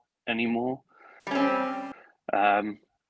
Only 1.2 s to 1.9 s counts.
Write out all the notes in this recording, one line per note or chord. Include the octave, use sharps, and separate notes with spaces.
G3 C4 C#4